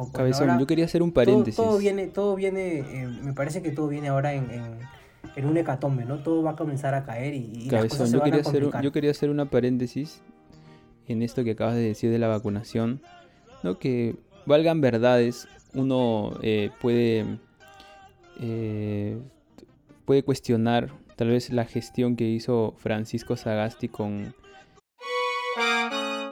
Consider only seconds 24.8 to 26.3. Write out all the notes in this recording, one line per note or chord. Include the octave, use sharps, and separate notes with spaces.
B4 C#6
A#3 F#5 D6 D#6
A3 C#4 D#6 F#6